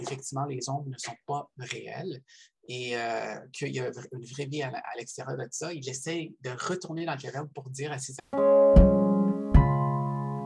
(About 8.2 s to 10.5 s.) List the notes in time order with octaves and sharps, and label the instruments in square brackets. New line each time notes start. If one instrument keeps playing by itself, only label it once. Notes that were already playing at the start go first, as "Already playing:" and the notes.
[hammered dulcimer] G#3 C#4
[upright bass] F3 G3
[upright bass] C#3 [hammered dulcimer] F4 B5